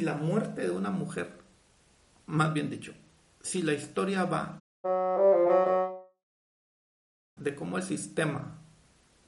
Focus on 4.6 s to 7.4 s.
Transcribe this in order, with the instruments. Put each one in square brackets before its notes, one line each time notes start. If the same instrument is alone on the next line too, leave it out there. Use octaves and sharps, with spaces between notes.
[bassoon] F#3
G3
F3
F3
F#3
F#3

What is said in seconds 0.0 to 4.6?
la muerte de una mujer, más bien dicho, si la historia va